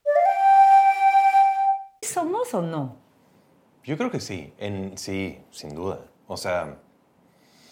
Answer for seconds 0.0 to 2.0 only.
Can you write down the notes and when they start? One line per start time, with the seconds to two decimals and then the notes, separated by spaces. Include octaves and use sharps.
0.06 D5
0.16 F5
0.26 G5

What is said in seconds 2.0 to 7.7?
somos o no? Yo creo que sí, en, sí, sin duda. O sea,